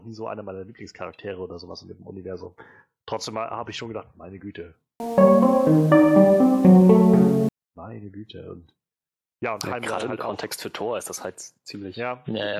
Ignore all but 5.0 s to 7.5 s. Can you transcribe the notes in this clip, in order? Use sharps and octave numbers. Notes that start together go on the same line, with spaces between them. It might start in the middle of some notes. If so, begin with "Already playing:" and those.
Already playing: A#3
G3 C#5
C4
D#3
D#4 D5
G3
C4
F#3
A3
C#3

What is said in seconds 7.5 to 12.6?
meine Güte und ja, und ja, gerade halt im Kontext für Thor ist das halt ziemlich. Ja, ja,